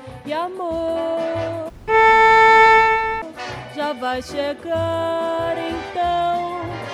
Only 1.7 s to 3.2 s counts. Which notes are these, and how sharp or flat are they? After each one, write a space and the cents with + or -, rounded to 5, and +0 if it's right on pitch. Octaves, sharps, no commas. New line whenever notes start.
A4 +20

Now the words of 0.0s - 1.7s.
e amor